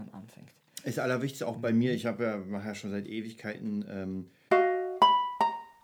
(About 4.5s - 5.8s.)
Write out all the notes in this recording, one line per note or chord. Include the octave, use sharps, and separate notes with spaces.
F#4 D#5 F5
B5
A#5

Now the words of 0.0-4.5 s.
man anfängt. ist allerwichtigste auch bei mir, ich habe ja, mache ja schon seit Ewigkeiten ähm,